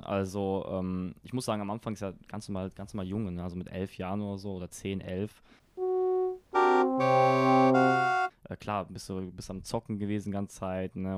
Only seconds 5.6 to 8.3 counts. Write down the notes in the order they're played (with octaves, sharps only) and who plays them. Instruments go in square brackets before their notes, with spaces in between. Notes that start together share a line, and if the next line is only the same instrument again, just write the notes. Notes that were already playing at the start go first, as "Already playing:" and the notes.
[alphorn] F#4
[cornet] C4 [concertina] D4 G4 A#4 [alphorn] F#4
[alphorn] C3 [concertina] G4 C#5
[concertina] F#4 F5